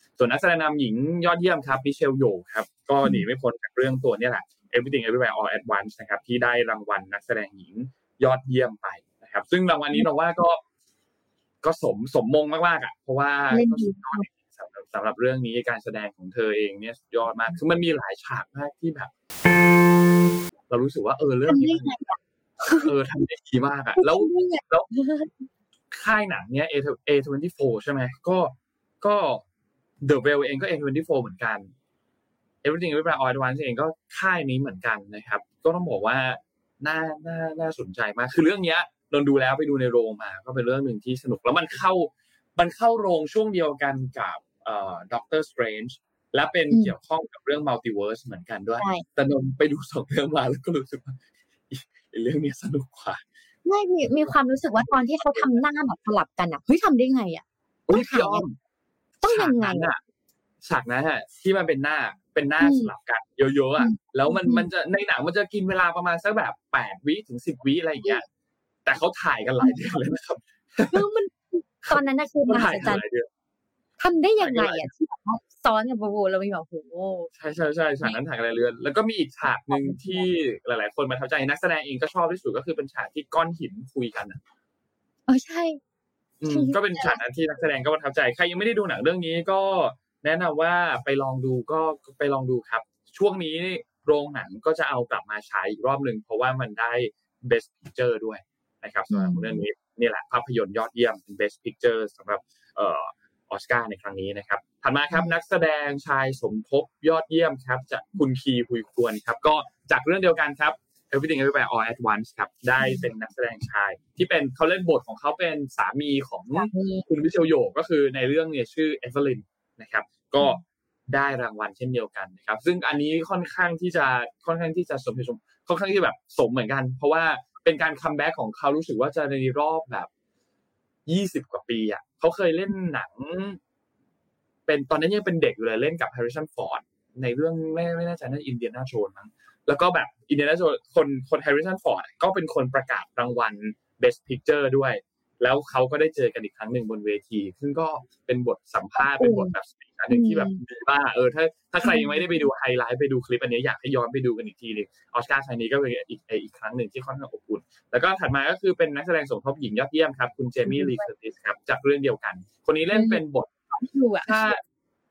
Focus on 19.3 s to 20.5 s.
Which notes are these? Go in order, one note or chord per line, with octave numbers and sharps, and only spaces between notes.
F3 A4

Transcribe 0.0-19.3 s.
ส่วนนักแสดงนำหญิง ยอดเยี่ยมครับ Michelle Yeoh ครับ ก็หนีไม่พ้นจากเรื่องตัวเนี้ยแหละ Everything Everywhere All at Once นะครับที่ได้รางวัลนักแสดงหญิง ยอดเยี่ยมไปนะครับ ซึ่งรางวัลนี้เราว่าก็ก็สมสมมงมากๆอะเพราะว่าเล่นก็ดีสุดยอดจริงๆสำหรับสำหรับเรื่องนี้การแสดงของเธอเองเนี่ยสุดยอดมากคือมันมีหลายฉากมากที่แบบ